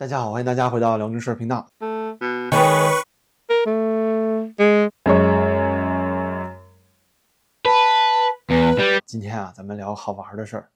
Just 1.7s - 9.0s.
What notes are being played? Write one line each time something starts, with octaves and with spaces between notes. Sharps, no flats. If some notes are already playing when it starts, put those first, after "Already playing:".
A3
B2
D#3 G#3 B4 C#5 C#6
A#4
A3
G#3
F#2 G#3 C#5
B4 A5
E2 B4
G3